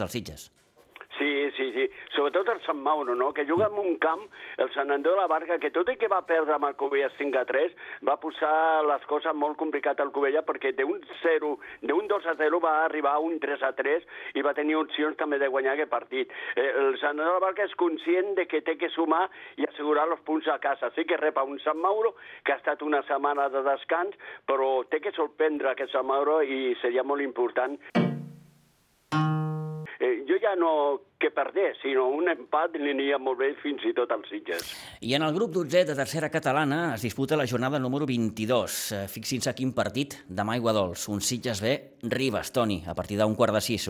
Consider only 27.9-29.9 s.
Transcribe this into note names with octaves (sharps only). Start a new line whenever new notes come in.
D3 F3 A#3
D#3